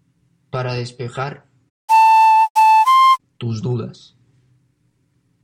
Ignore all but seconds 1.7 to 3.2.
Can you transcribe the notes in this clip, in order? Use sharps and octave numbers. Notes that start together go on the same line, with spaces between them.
A5
A5
C6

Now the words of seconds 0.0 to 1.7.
para despejar